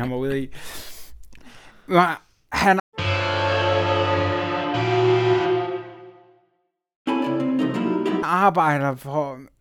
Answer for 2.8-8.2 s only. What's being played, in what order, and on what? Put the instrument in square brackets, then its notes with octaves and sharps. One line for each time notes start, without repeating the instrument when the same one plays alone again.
[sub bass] G2 [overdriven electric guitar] D3 E4 [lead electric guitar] F3 [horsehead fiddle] A4 C#5
[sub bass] A#2 [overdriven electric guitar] E3 G4 [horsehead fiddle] E4 F#4
[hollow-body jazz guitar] C4 C#4 E4 A4 G#5 B5
C#3 E4 D5
C4
C3 F3 A3 D#4
F#3 G3 A#3 D#4 E4
F#3 G#3 B3 D#4 E4 G4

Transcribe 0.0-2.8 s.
han var ude i. Han